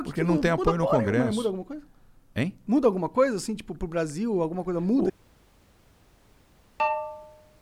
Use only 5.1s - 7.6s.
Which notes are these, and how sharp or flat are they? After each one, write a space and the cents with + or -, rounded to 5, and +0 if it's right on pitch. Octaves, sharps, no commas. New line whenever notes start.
D#5 -30 A5 +15 D6 +0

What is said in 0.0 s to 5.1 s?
que porque que não muda? tem apoio no Congresso. Muda alguma coisa? Hein? Muda alguma coisa, assim, tipo, pro Brasil? Alguma coisa muda